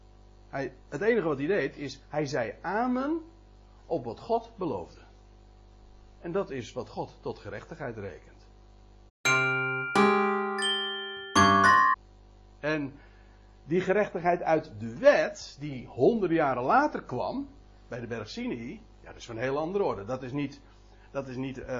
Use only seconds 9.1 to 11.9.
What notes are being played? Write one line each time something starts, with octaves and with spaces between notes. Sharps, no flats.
C3 F6 D7 F7
G#3 G4
A6 G7
G2 C#6 D6 G#6
C6 F#6 A6 A#6